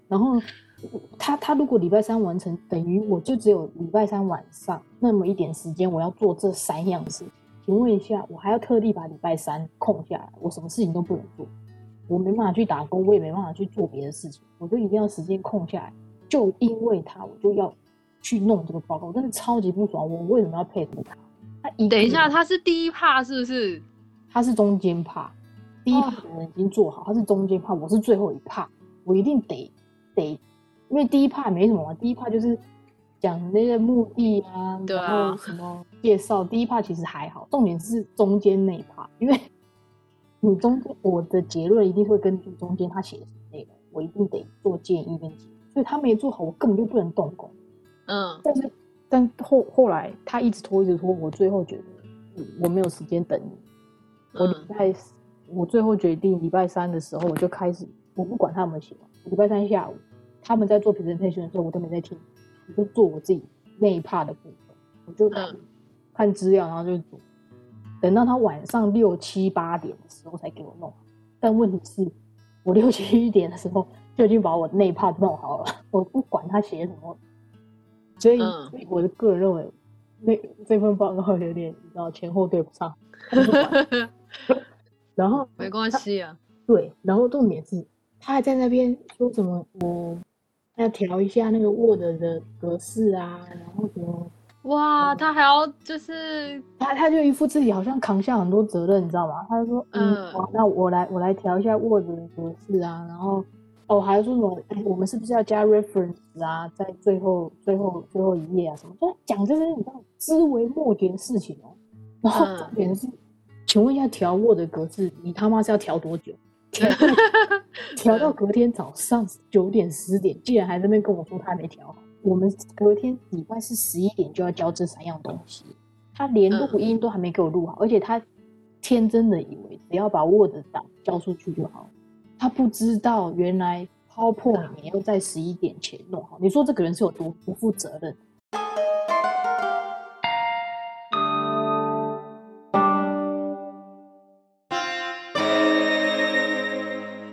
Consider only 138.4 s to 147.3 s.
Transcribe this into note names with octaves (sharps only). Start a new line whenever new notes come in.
A4 G#5 D#6
D#5
E4 D5 C6
F#5
A#4
G4 F5
F5 A#5
D3 G3 A3 D#6
G3 D4
C4 F4
G#2 C4 D#4 C#5 D5 A#6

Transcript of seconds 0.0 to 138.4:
然后他他如果礼拜三完成，等于我就只有礼拜三晚上那么一点时间，我要做这三样事情。请问一下，我还要特地把礼拜三空下来，我什么事情都不能做，我没办法去打工，我也没办法去做别的事情，我就一定要时间空下来。就因为他，我就要去弄这个报告，真的超级不爽。我为什么要配合他？他一等一下，他是第一怕是不是？他是中间帕，第一帕的人已经做好，他是中间帕，我是最后一帕，我一定得得，因为第一帕没什么嘛，第一帕就是讲那个目的啊，对啊然后什么介绍，第一帕其实还好，重点是中间那一帕，因为你中间我的结论一定会根据中间他写的什么内容，我一定得做建议跟结论，所以他没做好，我根本就不能动工。嗯但是但后后来他一直拖一直拖，我最后觉得我我没有时间等你，我礼嗯拜我最后决定礼拜三的时候我就开始，我不管他们写，礼拜三下午 他们在做 presentation 的时候我都没在听，我就做我自己 那一 part 的部分，我就看、资料，然后就做，等到他晚上六七八点的时候才给我弄，但问题是，我六七点的时候就已经把我那一 part 弄好了，我不管他写什么，所以,、嗯。所以我的个人认为，那这份报告有点你知道前后对不上，然后没关系啊。对，然后重点是他还在那边说什么我 要调一下那个 Word 的格式啊，然后什么。哇，他还要就是他他就一副自己好像扛下很多责任，你知道吗？他就说，嗯，嗯好，那我来我来调一下 Word 的格式啊，然后 哦，还说什么，哎，我们是不是要加 reference 啊，在最后最后最后一页啊什么？就讲这些你知道枝微末节的事情哦。然后嗯重点是，请问一下调 Word 的格式，你他妈是要调多久？调调到隔天早上九点十点，竟然还在那边跟我说他还没调好。我们隔天礼拜是十一点就要交这三样东西，他连录音都还没给我录好，而且他 天真的以为只要把 Word 档交出去就好，他不知道原来 PowerPoint 也要在十一点前弄好。你说这个人是有多不负责任？